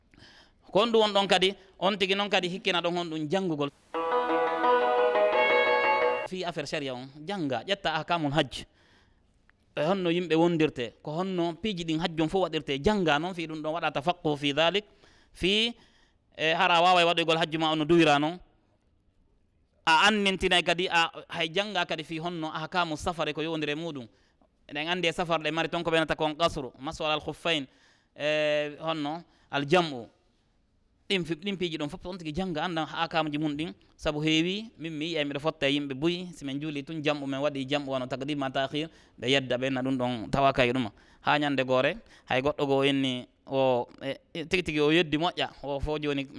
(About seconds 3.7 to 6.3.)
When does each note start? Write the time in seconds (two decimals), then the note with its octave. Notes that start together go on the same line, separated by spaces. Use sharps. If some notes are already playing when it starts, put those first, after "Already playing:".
3.94 E3 B4
4.11 B3
4.29 E3
4.47 B3
4.63 B3 B4
4.81 G#3
4.98 G#3
5.15 G#3
5.32 B2 C#5
5.50 B2
5.66 B2
5.84 B2
6.01 B2